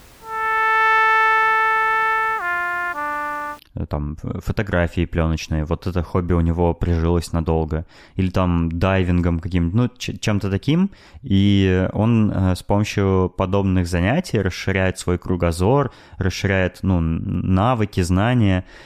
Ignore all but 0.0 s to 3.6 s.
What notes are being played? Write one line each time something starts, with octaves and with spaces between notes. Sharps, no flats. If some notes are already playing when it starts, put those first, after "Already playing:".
A4
F4
D4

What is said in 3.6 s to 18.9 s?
там фотографии пленочные, вот это хобби у него прижилось надолго, или там дайвингом каким-то, ну, чем-то таким, и он э, с помощью подобных занятий расширяет свой кругозор, расширяет, ну, навыки, знания,